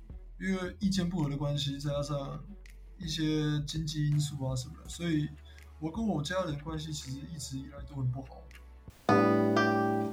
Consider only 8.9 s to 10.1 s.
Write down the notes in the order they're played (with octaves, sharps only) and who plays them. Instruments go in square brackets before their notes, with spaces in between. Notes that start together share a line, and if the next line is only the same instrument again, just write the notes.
[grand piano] A2 G3 D4 [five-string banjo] B3
[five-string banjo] G4